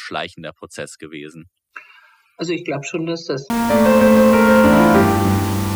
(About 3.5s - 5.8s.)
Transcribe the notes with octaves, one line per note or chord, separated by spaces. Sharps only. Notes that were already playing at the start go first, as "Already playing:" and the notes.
Already playing: A#3
A3 D5
C5
A3 C5
C5
A3 A#4
C5
E2 D4
E4
F4
G2 G4
G2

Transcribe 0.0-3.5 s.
schleichender Prozess gewesen? Also ich glaube schon, dass das